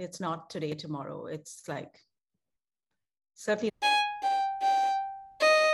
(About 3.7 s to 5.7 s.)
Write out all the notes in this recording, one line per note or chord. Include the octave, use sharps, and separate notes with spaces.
G#5
G5
G5
D#5